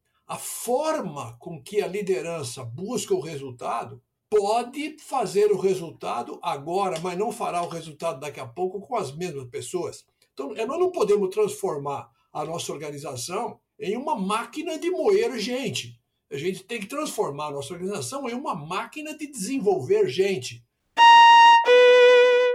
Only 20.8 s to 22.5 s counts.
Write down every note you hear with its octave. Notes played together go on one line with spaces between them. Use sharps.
A#5
B4